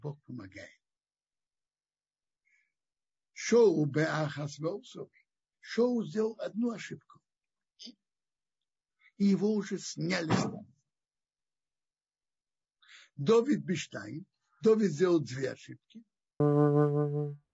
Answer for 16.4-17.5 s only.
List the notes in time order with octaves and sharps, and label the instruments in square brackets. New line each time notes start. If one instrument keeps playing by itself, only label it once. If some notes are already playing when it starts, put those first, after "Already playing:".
Already playing: [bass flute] D3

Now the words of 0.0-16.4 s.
Бог помогает. Шоу беахас Шоу сделал одну ошибку. И его уже сняли с Довид Биштайн, Довид сделал две ошибки.